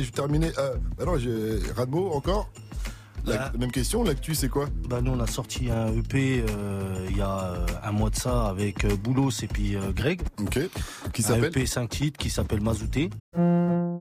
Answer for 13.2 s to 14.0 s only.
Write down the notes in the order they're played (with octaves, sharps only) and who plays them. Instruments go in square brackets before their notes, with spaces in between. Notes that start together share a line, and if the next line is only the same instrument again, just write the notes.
[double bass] F3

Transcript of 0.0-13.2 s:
Et je terminais, euh, bah non, j'ai Radmo encore. La, Bah. Même question, l'actu c'est quoi? Bah nous on a sorti un EP euh, il y a euh, un mois de ça avec euh, Boulos et puis euh, Greg. Ok, qui Un s'appelle? EP 5 titres qui s'appelle Mazouté.